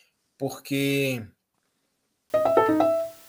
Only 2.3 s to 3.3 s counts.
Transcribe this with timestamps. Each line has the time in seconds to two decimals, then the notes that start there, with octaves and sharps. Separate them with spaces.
2.34 D#5
2.45 E5
2.57 A4
2.69 D#4
2.80 E5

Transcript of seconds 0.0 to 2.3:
porque